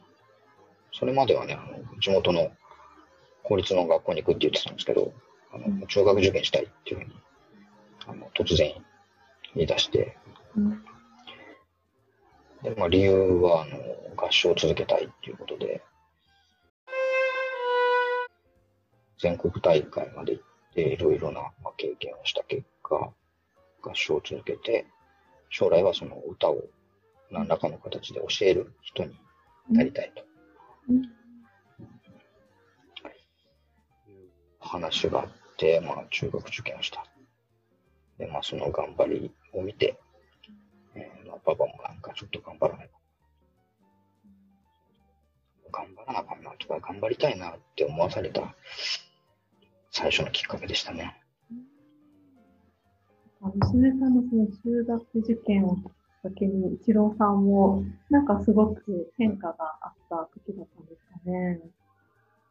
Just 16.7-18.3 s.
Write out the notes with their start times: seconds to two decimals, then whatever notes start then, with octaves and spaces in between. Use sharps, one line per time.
16.91 C5
17.54 B4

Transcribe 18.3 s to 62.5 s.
全国大会まで行って、いろいろな、まあ、経験をした結果、合唱を続けて、将来はその歌を何らかの形で教える人になりたいと。いう話があって、まあ中学受験をした。で、まあその頑張りを見て、えー、まあパパもなんかちょっと頑張らない頑張らなあかんなとか、頑張りたいなって思わされた最初のきっかけでしたね。娘さんのその中学受験をきっかけに、一郎さんも、なんかすごく変化があった時だったんですかね。